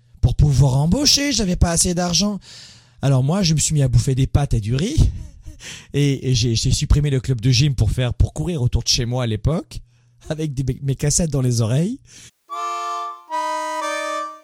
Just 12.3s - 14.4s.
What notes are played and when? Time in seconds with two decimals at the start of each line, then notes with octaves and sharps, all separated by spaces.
12.51 F4 A4 D6
13.30 D#4 B5
13.81 D#4 D5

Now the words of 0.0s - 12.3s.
pour pouvoir embaucher. J'avais pas assez d'argent. Alors moi, je me suis mis à bouffer des pâtes et du riz. Et, j'ai supprimé le club de gym pour faire, pour courir autour de chez moi à l'époque, avec des, mes cassettes dans les oreilles,